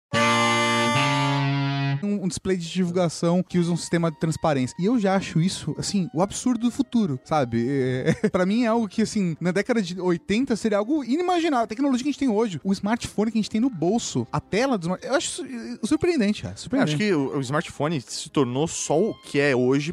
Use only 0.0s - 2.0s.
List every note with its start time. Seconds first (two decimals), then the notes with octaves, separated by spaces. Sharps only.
0.14 A#2 D4
0.95 C#3